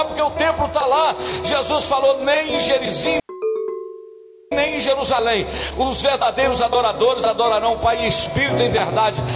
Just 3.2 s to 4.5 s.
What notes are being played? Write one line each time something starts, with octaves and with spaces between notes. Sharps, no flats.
F#4
A4
G4
F#4